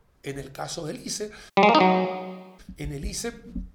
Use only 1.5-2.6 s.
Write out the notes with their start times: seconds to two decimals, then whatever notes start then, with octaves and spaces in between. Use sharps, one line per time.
1.57 G3
1.63 G#3
1.69 A#3
1.75 D#4
1.80 F#3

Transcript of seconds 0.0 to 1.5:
En el caso del ICE,